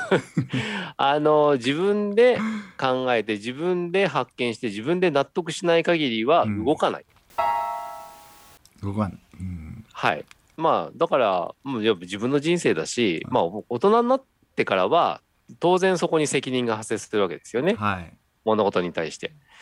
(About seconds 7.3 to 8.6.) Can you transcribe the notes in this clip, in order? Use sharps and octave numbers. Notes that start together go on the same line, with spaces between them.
E5 F5 G#5 A#5 C#6 E6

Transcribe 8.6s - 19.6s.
僕は、うん、はい。まあ、だから、もうやっぱ自分の人生だし、まあ、大人になってからは、当然そこに責任が発生するわけですよね。はい。物事に対して。